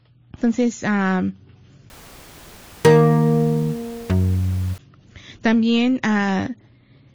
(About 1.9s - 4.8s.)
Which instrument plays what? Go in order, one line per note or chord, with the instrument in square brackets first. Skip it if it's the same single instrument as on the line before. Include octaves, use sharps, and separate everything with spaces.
[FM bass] D#3 [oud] A#3
[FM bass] F#2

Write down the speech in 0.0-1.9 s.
entonces, ah,